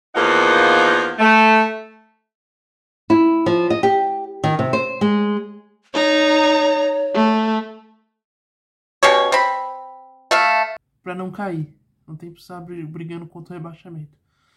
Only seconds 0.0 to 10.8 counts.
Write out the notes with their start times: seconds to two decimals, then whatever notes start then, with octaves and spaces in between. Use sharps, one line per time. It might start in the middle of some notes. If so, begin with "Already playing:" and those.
0.15 E2 F3 A#3 D#4 A#4 F#5
1.19 A3
3.10 E4
3.46 F3
3.70 D#5
3.83 G4
4.44 D#3
4.59 C3
4.73 C5
5.01 G#3
5.94 D#4 C#5 A#5
7.15 A3
9.03 B2 C#4 G4 C#5
9.32 C4 B5
10.31 A3 E5 F5